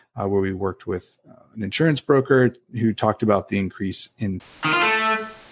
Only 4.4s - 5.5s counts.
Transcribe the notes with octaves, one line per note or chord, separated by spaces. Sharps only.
D#3
F4
A3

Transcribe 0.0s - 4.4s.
uh, where we worked with uh, an insurance broker who talked about the increase in